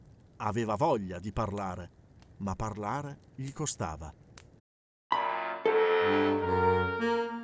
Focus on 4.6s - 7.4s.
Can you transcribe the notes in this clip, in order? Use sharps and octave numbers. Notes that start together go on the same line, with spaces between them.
F#2 A#2 B5
F2 F#3 D#4 A4
G2
F#2 A#4
A#3